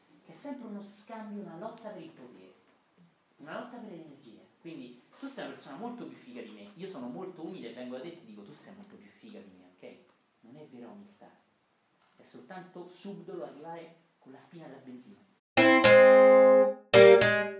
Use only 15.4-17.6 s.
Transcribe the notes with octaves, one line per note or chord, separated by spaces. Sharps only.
C4 E4
G#3 C4
G3 A#3
G#3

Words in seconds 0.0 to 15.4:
che è sempre uno scambio, una lotta per il potere, una lotta per l'energia. Quindi tu sei una persona molto più figa di me, io sono molto umile e vengo da te e ti dico tu sei molto più figa di me, ok? Non è vera umiltà, è soltanto subdolo arrivare con la spina da benzina.